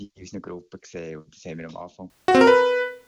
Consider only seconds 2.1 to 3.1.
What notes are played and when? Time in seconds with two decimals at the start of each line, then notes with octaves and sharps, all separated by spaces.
2.28 F#4
2.35 C4
2.41 A#4
2.47 B4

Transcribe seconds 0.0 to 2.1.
in unserer Gruppe sehen. Und das haben wir am Anfang